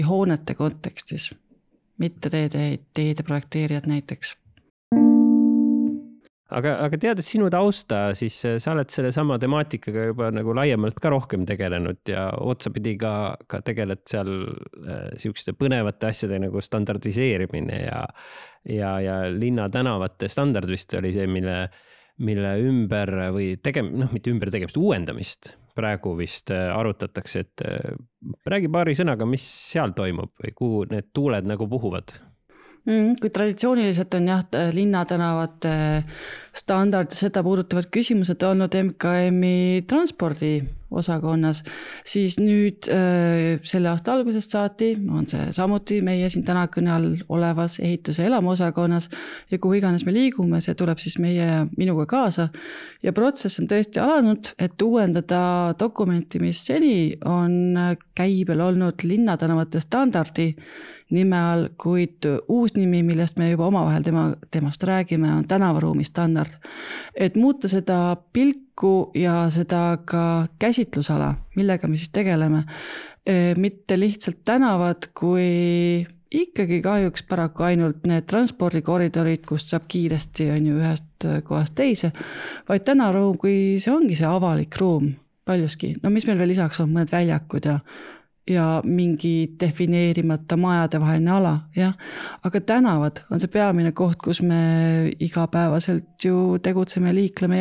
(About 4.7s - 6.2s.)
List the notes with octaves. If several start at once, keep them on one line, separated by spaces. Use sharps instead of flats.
A#3 D4